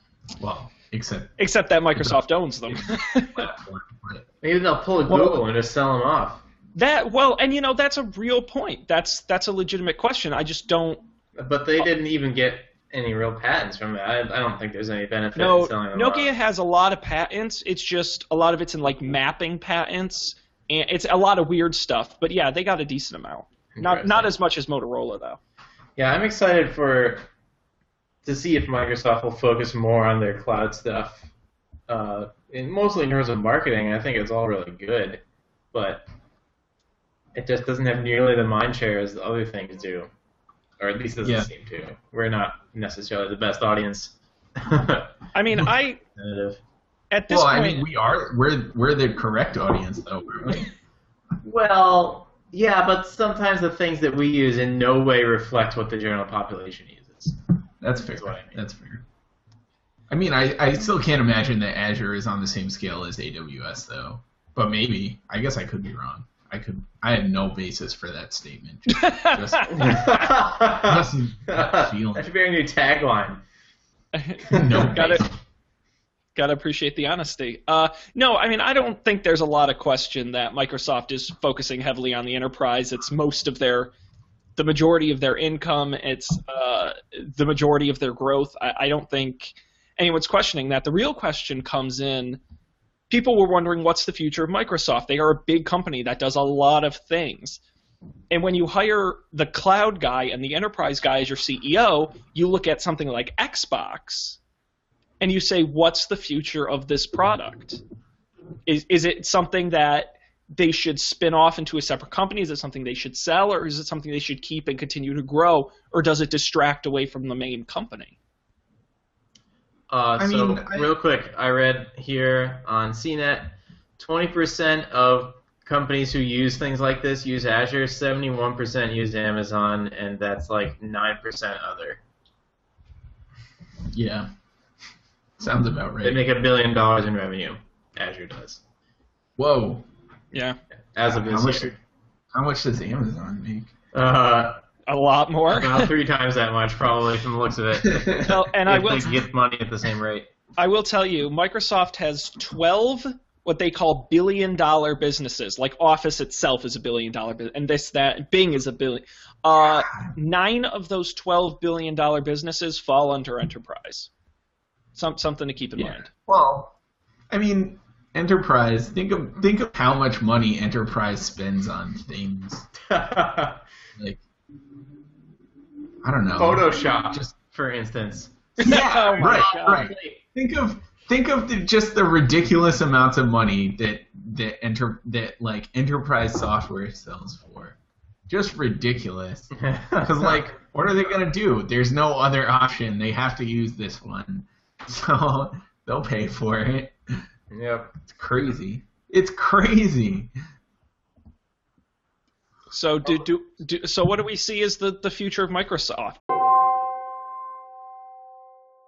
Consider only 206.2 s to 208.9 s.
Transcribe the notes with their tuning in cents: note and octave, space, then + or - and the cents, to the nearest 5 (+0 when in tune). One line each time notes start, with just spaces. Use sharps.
C5 +0 G5 -35